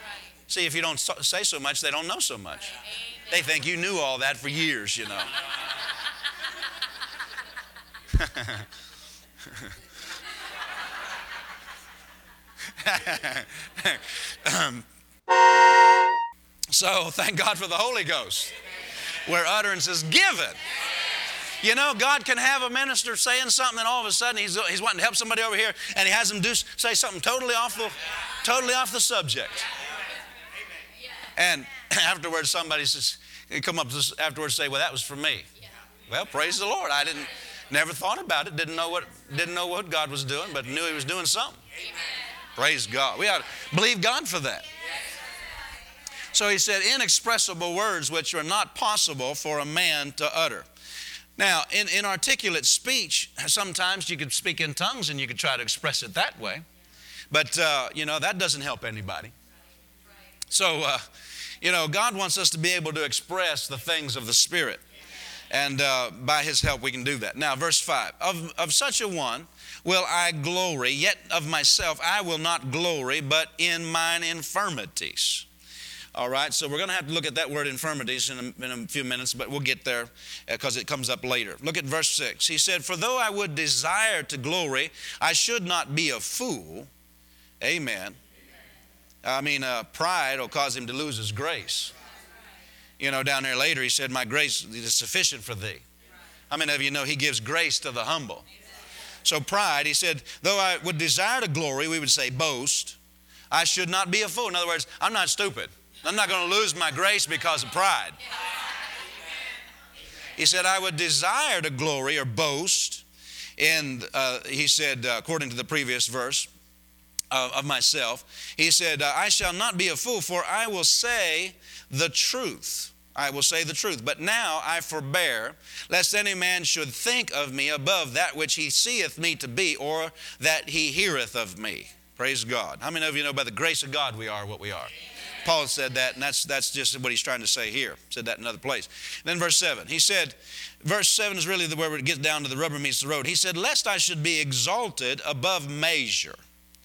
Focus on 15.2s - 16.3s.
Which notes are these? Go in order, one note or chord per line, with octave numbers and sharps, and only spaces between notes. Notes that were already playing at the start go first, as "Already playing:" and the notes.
F#4 A#4 C5 A#5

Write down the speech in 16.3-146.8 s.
so thank God for the Holy Ghost, where utterance is given. You know, God can have a minister saying something, and all of a sudden he's, he's wanting to help somebody over here, and he has them do say something totally off the totally off the subject. And afterwards, somebody says, come up afterwards and say, "Well, that was for me." Yeah. Well, praise the Lord. I didn't, never thought about it. Didn't know what, didn't know what God was doing, but knew He was doing something. Amen. Praise God. We ought to believe God for that. So he said, inexpressible words which are not possible for a man to utter. Now, in, in articulate speech, sometimes you could speak in tongues and you could try to express it that way. But, uh, you know, that doesn't help anybody. So, uh, you know, God wants us to be able to express the things of the Spirit. And uh, by His help, we can do that. Now, verse 5 of, of such a one will I glory, yet of myself I will not glory, but in mine infirmities. All right, so we're going to have to look at that word infirmities in a, in a few minutes, but we'll get there because uh, it comes up later. Look at verse 6. He said, For though I would desire to glory, I should not be a fool. Amen. I mean, uh, pride will cause him to lose his grace. You know, down there later, he said, My grace is sufficient for thee. How many of you know he gives grace to the humble? So, pride, he said, though I would desire to glory, we would say boast, I should not be a fool. In other words, I'm not stupid. I'm not going to lose my grace because of pride. He said, I would desire to glory or boast. And uh, he said, uh, according to the previous verse, of myself. He said, uh, I shall not be a fool, for I will say the truth. I will say the truth. But now I forbear, lest any man should think of me above that which he seeth me to be, or that he heareth of me. Praise God. How many of you know by the grace of God we are what we are? Paul said that, and that's, that's just what he's trying to say here. Said that in another place. Then verse 7. He said, verse 7 is really where it gets down to the rubber meets the road. He said, Lest I should be exalted above measure